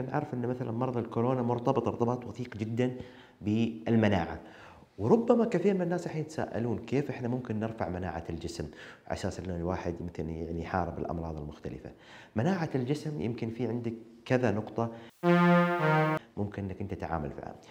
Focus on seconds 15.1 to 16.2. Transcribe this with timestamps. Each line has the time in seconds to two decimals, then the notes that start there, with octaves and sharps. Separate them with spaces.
15.23 F3
15.78 D#3